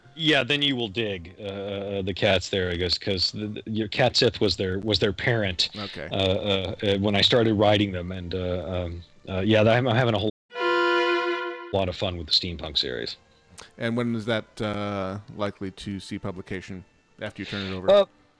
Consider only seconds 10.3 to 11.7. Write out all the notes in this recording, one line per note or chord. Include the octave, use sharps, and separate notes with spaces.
F4 B4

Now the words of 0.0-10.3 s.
Yeah, then you will dig uh, uh the cats there, I guess, because your Cat Sith was their was their parent. Okay. Uh, uh, when I started writing them, and um, yeah, I'm, I'm, having a whole